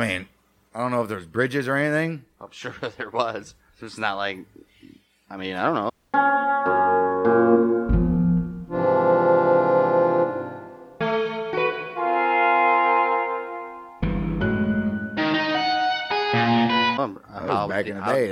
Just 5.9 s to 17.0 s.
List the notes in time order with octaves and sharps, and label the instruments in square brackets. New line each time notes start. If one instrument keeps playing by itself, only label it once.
[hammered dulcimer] C#4
F#2
A#2
[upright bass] F3 B3
[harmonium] G#2 C3 E3 F3 D4 F4
[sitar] A3
F#4 B4
[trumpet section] C4 F4 A#4 F5 G#5 C6
[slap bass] G1 G2 E3
[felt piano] F#2 A2 F#6 [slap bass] G#3
[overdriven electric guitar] D#3
D#4
F#5
G#4
A#2
B4